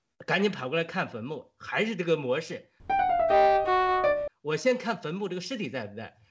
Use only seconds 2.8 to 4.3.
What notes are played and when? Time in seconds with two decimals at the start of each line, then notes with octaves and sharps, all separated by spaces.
2.90 G5
2.99 F#5
3.09 F5
3.19 E5
3.30 G4 D#5
3.66 F#4
4.04 D5